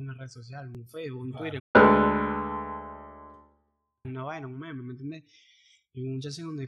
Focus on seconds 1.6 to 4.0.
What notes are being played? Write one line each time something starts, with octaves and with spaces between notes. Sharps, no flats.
D2 G#3 A4 B4 F6 F#6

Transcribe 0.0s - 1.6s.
es una red social, un Facebook, un Claro. Twitter,